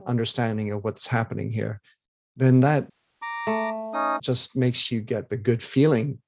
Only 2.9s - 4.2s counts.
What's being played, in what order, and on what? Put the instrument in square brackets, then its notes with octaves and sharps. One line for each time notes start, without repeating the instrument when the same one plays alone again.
[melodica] A#5 D6
[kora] A3
[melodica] C#4 D#4 D#6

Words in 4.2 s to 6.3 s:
just makes you get the good feeling